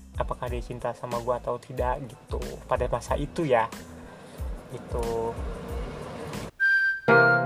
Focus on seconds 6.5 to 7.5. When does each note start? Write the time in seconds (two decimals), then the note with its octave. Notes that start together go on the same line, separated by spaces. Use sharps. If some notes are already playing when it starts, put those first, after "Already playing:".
6.60 G6
7.08 C3 E3 A#3 F6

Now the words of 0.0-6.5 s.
Apakah dia cinta sama gue atau tidak gitu. Pada masa itu ya gitu.